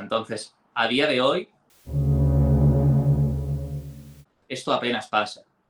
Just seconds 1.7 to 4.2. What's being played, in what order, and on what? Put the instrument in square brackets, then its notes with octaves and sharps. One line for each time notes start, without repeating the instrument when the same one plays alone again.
[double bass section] D2 C#3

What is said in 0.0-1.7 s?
Entonces, a día de hoy,